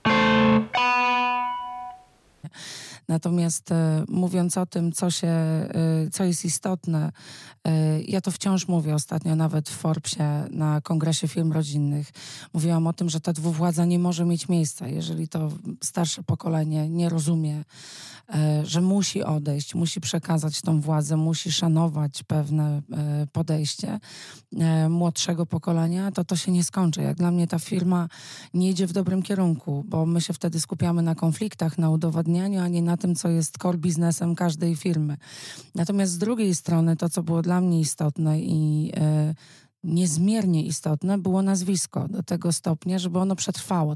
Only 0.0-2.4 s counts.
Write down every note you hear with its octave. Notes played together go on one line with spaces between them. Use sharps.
A3 C5
F#5 B5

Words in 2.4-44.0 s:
Mhm. Natomiast y, mówiąc o tym, co się, co jest istotne, ja to wciąż mówię ostatnio nawet w Forbesie na kongresie firm rodzinnych, rodzinnych. Mówiłam o tym, że ta dwuwładza nie może mieć miejsca, jeżeli to starsze pokolenie nie rozumie, e, że musi odejść, musi przekazać tą władzę, musi szanować pewne e, podejście e, młodszego pokolenia, to to się nie skończy. Jak dla mnie ta firma nie idzie w dobrym kierunku, bo my się wtedy skupiamy na konfliktach, na udowadnianiu, a nie na tym, co jest core biznesem każdej firmy. Natomiast z drugiej strony to, co było dla mnie istotne i niezmiernie istotne było nazwisko do tego stopnia, żeby ono przetrwało.